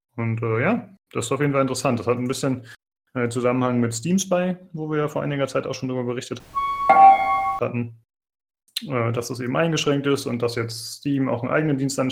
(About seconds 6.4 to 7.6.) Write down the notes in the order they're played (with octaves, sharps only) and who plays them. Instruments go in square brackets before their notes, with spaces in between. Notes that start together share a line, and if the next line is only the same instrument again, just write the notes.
[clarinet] C#6
[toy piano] G5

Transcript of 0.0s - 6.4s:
Und äh, ja, das ist auf jeden Fall interessant. Das hat ein bisschen äh, Zusammenhang mit Steam Spy, wo wir ja vor einiger Zeit auch schon darüber berichtet